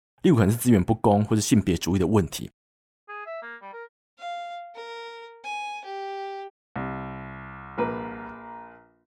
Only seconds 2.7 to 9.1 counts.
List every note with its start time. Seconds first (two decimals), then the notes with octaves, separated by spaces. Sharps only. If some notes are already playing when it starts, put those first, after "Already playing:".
3.08 G#4
3.26 E5
3.42 A#3
3.61 G3
3.73 A#4
4.18 F5
4.75 A#4
5.44 G#5
5.85 G4
6.76 C2
7.78 A#1 A#3 B4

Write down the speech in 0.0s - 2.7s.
例如可能是资源不公或者性别主义的问题。